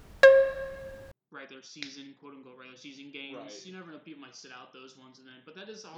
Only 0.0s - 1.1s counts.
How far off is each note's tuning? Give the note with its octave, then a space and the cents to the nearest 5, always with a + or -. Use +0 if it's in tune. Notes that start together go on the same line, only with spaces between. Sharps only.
C5 +45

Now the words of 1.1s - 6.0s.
regular season, quote unquote regular season games. Right. You never know; people might sit out those ones, and then but that is hard